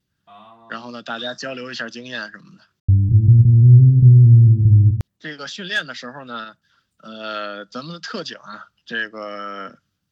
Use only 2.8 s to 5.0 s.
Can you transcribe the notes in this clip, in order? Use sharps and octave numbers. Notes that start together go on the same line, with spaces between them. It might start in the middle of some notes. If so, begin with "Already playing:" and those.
G2
A2
A#2
A#2
B2
C3
B2
A#2
A2
A2
G#2